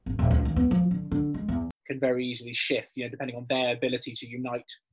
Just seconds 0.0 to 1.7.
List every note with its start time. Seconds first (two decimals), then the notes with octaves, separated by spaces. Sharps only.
0.06 G#1
0.19 D#1
0.31 C#2
0.45 D#2
0.56 B3
0.71 F3
0.91 D3
1.11 D3
1.34 G#3
1.48 E2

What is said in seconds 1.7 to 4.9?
can very easily shift. You know, depending on their ability to unite